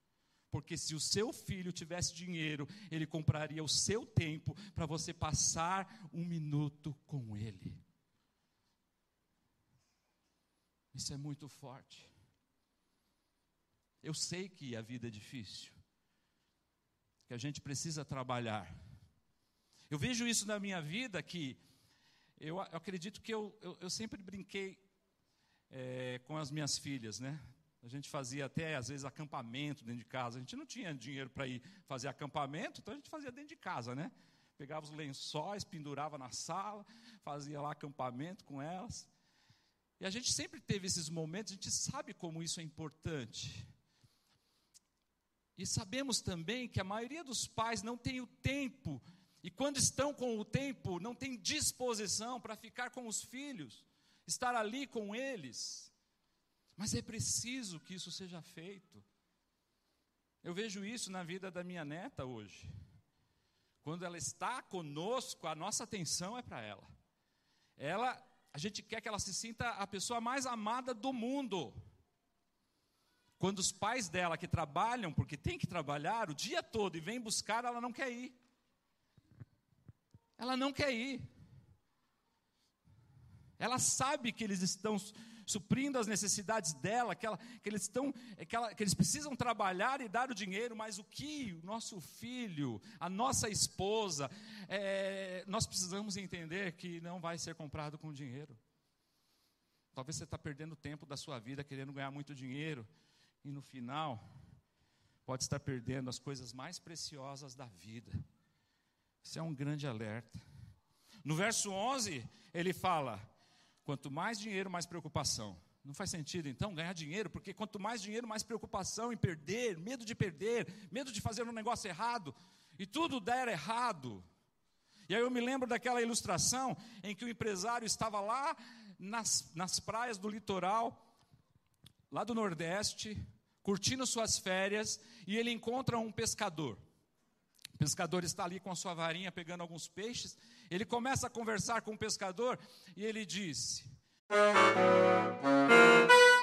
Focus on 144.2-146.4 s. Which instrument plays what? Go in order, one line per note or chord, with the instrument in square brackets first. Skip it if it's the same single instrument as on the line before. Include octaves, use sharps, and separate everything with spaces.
[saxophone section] G#3
A2 G3 F#4 A4 C#5 D5
A2 F#3 B3
C#3
E3 F3 G3 A#3
B4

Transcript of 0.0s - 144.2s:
Porque se o seu filho tivesse dinheiro, ele compraria o seu tempo para você passar um minuto com ele. Isso é muito forte. Eu sei que a vida é difícil, que a gente precisa trabalhar. Eu vejo isso na minha vida que eu, eu acredito que eu, eu, eu sempre brinquei é, com as minhas filhas, né? A gente fazia até, às vezes, acampamento dentro de casa. A gente não tinha dinheiro para ir fazer acampamento, então a gente fazia dentro de casa, né? Pegava os lençóis, pendurava na sala, fazia lá acampamento com elas. E a gente sempre teve esses momentos, a gente sabe como isso é importante. E sabemos também que a maioria dos pais não tem o tempo, e quando estão com o tempo, não tem disposição para ficar com os filhos, estar ali com eles. Mas é preciso que isso seja feito. Eu vejo isso na vida da minha neta hoje. Quando ela está conosco, a nossa atenção é para ela. Ela, a gente quer que ela se sinta a pessoa mais amada do mundo. Quando os pais dela que trabalham, porque tem que trabalhar o dia todo e vem buscar, ela não quer ir. Ela não quer ir. Ela sabe que eles estão suprindo as necessidades dela, que, ela, que eles estão, que, ela, que eles precisam trabalhar e dar o dinheiro, mas o que o nosso filho, a nossa esposa, é, nós precisamos entender que não vai ser comprado com dinheiro. Talvez você está perdendo tempo da sua vida querendo ganhar muito dinheiro, e no final, pode estar perdendo as coisas mais preciosas da vida. Isso é um grande alerta. No verso 11, ele fala: quanto mais dinheiro, mais preocupação. Não faz sentido então ganhar dinheiro, porque quanto mais dinheiro, mais preocupação em perder, medo de perder, medo de fazer um negócio errado, e tudo der errado. E aí eu me lembro daquela ilustração em que o empresário estava lá nas, nas praias do litoral, lá do Nordeste, curtindo suas férias, e ele encontra um pescador. O pescador está ali com a sua varinha pegando alguns peixes. Ele começa a conversar com o pescador e ele disse: